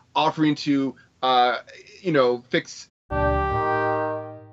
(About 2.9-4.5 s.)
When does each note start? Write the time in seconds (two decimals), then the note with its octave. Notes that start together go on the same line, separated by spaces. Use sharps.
3.11 C#2 A#2 F3 D4 G4
3.51 A2 D#3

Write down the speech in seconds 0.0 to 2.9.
offering to, uh, you know, fix.